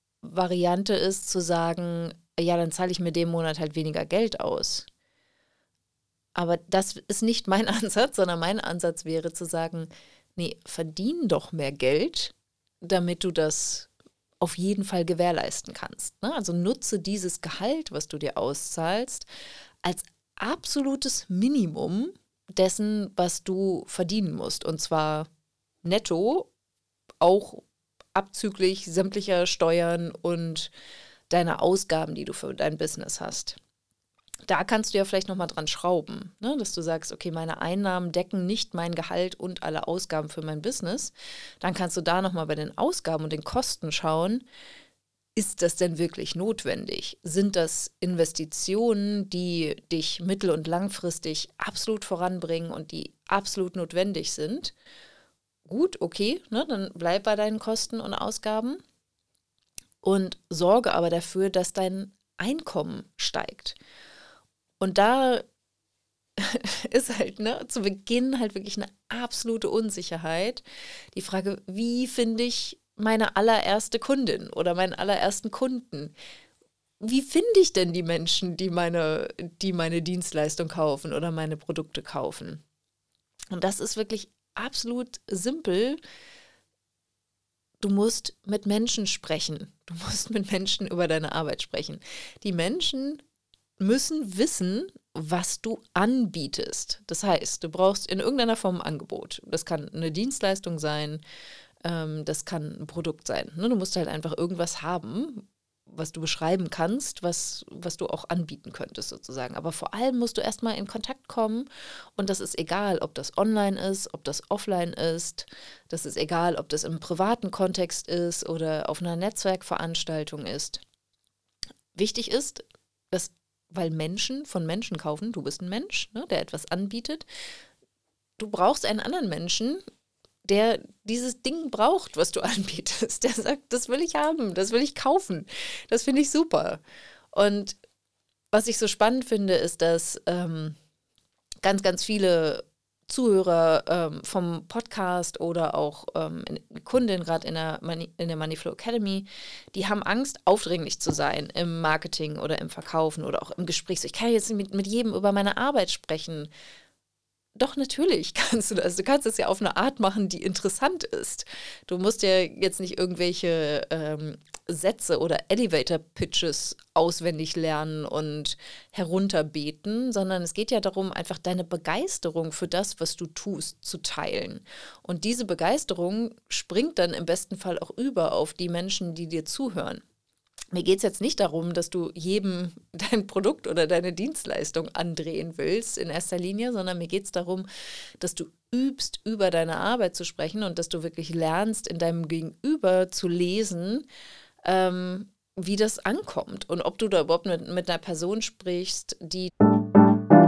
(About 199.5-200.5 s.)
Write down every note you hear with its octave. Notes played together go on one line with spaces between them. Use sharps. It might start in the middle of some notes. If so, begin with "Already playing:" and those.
A2 G3 D4 A4
A2 G3 D4 A4
E3 G3 D4 F4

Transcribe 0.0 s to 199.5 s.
Variante ist, zu sagen, ja, dann zahle ich mir dem Monat halt weniger Geld aus. Aber das ist nicht mein Ansatz, sondern mein Ansatz wäre zu sagen, nee, verdien doch mehr Geld, damit du das auf jeden Fall gewährleisten kannst. Ne? Also nutze dieses Gehalt, was du dir auszahlst, als absolutes Minimum dessen, was du verdienen musst. Und zwar netto, auch abzüglich sämtlicher Steuern und deiner Ausgaben, die du für dein Business hast da kannst du ja vielleicht nochmal dran schrauben, ne? dass du sagst, okay, meine Einnahmen decken nicht mein Gehalt und alle Ausgaben für mein Business. Dann kannst du da nochmal bei den Ausgaben und den Kosten schauen, ist das denn wirklich notwendig? Sind das Investitionen, die dich mittel- und langfristig absolut voranbringen und die absolut notwendig sind? Gut, okay, ne? dann bleib bei deinen Kosten und Ausgaben und sorge aber dafür, dass dein Einkommen steigt. Und da ist halt ne, zu Beginn halt wirklich eine absolute Unsicherheit. Die Frage, wie finde ich meine allererste Kundin oder meinen allerersten Kunden? Wie finde ich denn die Menschen, die meine, die meine Dienstleistung kaufen oder meine Produkte kaufen? Und das ist wirklich absolut simpel. Du musst mit Menschen sprechen. Du musst mit Menschen über deine Arbeit sprechen. Die Menschen müssen wissen, was du anbietest. Das heißt, du brauchst in irgendeiner Form ein Angebot. Das kann eine Dienstleistung sein, ähm, das kann ein Produkt sein. Ne? Du musst halt einfach irgendwas haben, was du beschreiben kannst, was, was du auch anbieten könntest sozusagen. Aber vor allem musst du erstmal in Kontakt kommen und das ist egal, ob das online ist, ob das offline ist, das ist egal, ob das im privaten Kontext ist oder auf einer Netzwerkveranstaltung ist. Wichtig ist, dass weil Menschen von Menschen kaufen. Du bist ein Mensch, ne, der etwas anbietet. Du brauchst einen anderen Menschen, der dieses Ding braucht, was du anbietest. Der sagt, das will ich haben, das will ich kaufen. Das finde ich super. Und was ich so spannend finde, ist, dass ähm, ganz, ganz viele Zuhörer ähm, vom Podcast oder auch ähm, Kunden gerade in der, in der Moneyflow Academy, die haben Angst, aufdringlich zu sein im Marketing oder im Verkaufen oder auch im Gespräch. So, ich kann jetzt mit, mit jedem über meine Arbeit sprechen. Doch, natürlich kannst du das. Du kannst es ja auf eine Art machen, die interessant ist. Du musst ja jetzt nicht irgendwelche ähm, Sätze oder Elevator-Pitches auswendig lernen und herunterbeten, sondern es geht ja darum, einfach deine Begeisterung für das, was du tust, zu teilen. Und diese Begeisterung springt dann im besten Fall auch über auf die Menschen, die dir zuhören. Mir geht es jetzt nicht darum, dass du jedem dein Produkt oder deine Dienstleistung andrehen willst in erster Linie, sondern mir geht es darum, dass du übst, über deine Arbeit zu sprechen und dass du wirklich lernst, in deinem Gegenüber zu lesen, ähm, wie das ankommt und ob du da überhaupt mit, mit einer Person sprichst, die